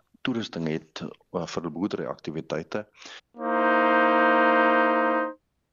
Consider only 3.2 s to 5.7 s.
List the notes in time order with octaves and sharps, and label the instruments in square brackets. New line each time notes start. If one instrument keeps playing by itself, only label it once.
[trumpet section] A#3 D#4 E4 C5